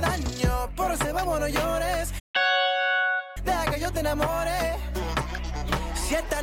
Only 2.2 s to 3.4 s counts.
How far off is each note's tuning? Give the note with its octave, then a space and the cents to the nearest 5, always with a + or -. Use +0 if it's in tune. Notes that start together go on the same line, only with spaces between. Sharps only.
C#5 +0 F#5 +0